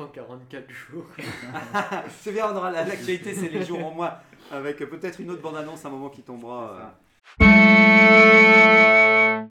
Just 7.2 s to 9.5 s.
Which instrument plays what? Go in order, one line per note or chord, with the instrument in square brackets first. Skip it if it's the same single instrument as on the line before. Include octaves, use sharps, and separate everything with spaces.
[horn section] A2 A3 [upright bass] F#3 G#3 [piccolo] C#7